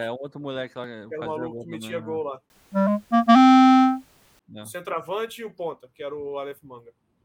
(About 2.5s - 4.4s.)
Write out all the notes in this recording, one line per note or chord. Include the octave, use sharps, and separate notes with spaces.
G3
G#3
A#3
A#3
C4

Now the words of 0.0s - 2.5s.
É, outro moleque lá. que Era o maluco que metia também, gol lá.